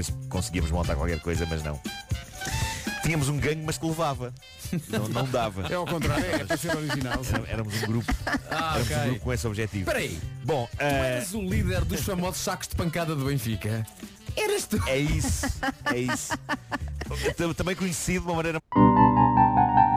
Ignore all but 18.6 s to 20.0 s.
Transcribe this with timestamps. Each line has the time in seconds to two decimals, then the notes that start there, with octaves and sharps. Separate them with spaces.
18.72 B5
18.76 C#2 B2 G3 B3 D4 A#5 C6
18.96 A5 B5
19.16 G#5 A#5
19.37 G5 A5
19.57 F#5 G#5
19.69 A#5
19.77 G5 A5